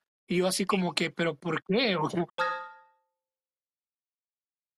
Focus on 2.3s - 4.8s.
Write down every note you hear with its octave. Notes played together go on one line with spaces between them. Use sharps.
C5 A5 D#6 F6 G#6 A#6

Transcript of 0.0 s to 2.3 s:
Y yo así como que, ¿pero por qué? ¿O,